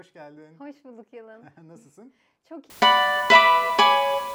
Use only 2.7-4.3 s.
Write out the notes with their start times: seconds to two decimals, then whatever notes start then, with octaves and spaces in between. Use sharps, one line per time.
2.82 D5 F#5 B5
3.30 B4 E5 B5 D6
3.79 C#5 G#5 B5 D6